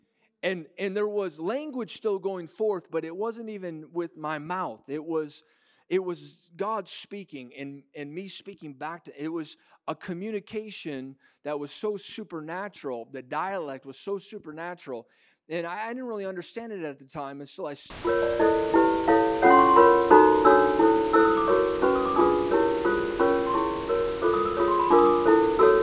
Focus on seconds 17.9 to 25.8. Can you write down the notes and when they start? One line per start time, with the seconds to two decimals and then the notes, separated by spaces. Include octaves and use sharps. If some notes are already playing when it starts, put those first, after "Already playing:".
18.05 F4 A#4 C#5
18.22 D5
18.39 E4 A4 C5 D#5
18.74 E4 G4 B4
19.08 E4 A4 C#5 F5
19.42 C#4 F4 A4 C#5 F#5
19.50 C6
19.59 C#6
19.68 C6
19.76 F4 A#4 C#5 B5
20.11 D#4 F#4 A4 C5 A#5
20.45 D4 F#4 A4 C#5 E6
20.79 E4 A4 C5
21.13 E4 A4 C5 E6
21.25 D#6
21.37 D6
21.48 F#4 A#4 C#5 C#6
21.82 C#4 F#4 B4 C#6
21.95 D#6
22.05 D6
22.16 D4 F4 G#4 B4 D#6
22.51 E4 G4 A#4 C#5
22.85 F4 G#4 C5 D#6
23.19 C#4 F4 A#4 C#5 C#6
23.47 C6
23.54 E4 G#4 C#5 C#6
23.88 F#4 A#4 C#5
24.22 F4 A4 C5 D6
24.34 D#6
24.45 E6
24.57 F4 G#4 C#5 D#6
24.68 C6
24.79 B5
24.90 D4 F4 A#4 D6
24.99 D#6
25.06 D6
25.25 E4 A4 C5
25.59 F#4 A4 C#5 E6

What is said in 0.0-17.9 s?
And, and there was language still going forth, but it wasn't even with my mouth. It was it was God speaking and, and me speaking back to it was a communication that was so supernatural. The dialect was so supernatural. And I, I didn't really understand it at the time until I,